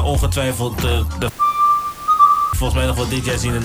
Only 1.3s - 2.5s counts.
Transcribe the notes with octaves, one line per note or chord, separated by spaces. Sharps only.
D6
D#6
D6